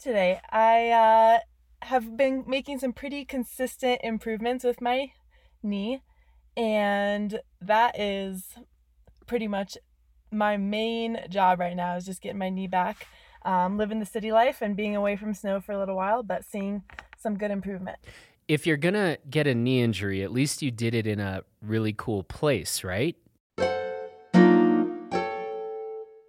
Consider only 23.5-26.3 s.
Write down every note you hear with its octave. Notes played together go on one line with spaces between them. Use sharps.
A4 C5 F#5
F#3 A#3 D4 D#4 F4
A4 C#5 G5